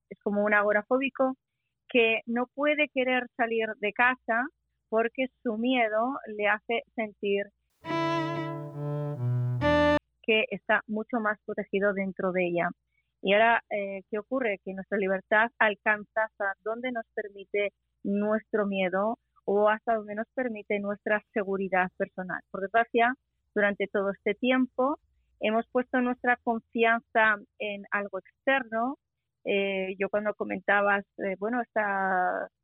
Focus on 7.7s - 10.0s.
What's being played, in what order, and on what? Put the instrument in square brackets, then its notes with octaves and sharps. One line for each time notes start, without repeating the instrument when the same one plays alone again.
[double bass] D3 [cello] E4
[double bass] D3
B2
[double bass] E2 [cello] D4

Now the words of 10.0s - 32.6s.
que está mucho más protegido dentro de ella. Y ahora, eh, ¿qué ocurre? Que nuestra libertad alcanza hasta donde nos permite nuestro miedo o hasta donde nos permite nuestra seguridad personal. Por desgracia, durante todo este tiempo hemos puesto nuestra confianza en algo externo. Eh, yo cuando comentabas, eh, bueno, esta